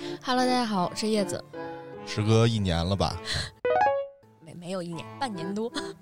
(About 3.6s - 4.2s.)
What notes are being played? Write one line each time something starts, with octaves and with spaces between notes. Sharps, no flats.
B4
D#5
F#5
G#5
C#5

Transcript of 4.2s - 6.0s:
没没有一年，半年多。